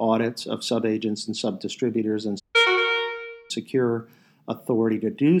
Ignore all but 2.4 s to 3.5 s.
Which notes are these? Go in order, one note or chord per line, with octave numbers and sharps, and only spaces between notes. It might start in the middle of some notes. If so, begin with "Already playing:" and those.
A#4
F#4
A#4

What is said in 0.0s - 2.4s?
audits of subagents and sub distributors and